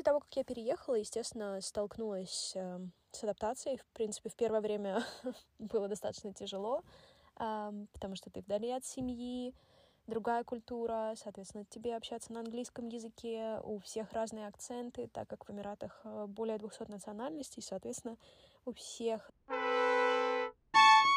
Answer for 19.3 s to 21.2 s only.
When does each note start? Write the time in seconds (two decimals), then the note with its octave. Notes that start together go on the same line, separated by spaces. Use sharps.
19.51 C4 A4 B4
20.74 A5 C#6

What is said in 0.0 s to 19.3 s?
того, как я переехала, естественно, столкнулась э, с адаптацией. В принципе, в первое время было достаточно тяжело, э, потому что ты вдали от семьи, другая культура, соответственно, тебе общаться на английском языке, у всех разные акценты, так как в Эмиратах э, более 200 национальностей, соответственно, у всех